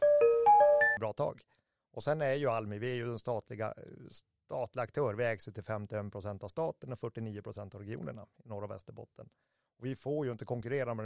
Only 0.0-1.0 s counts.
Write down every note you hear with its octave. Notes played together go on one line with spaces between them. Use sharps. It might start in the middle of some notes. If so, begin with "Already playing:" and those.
D5
A#4
G#5
D5
A6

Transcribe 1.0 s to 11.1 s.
bra tag. Och sen är ju Almi, vi är ju den statliga, aktör, vi ägs till 51 procent av staten och 49 procent av regionerna i norra och Västerbotten. Vi får ju inte konkurrera med